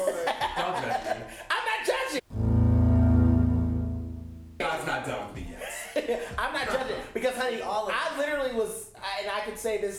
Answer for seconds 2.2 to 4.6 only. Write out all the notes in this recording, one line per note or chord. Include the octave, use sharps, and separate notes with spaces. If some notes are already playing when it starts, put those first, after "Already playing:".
A1 E2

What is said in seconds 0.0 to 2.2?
Don't judge me. I'm not judging.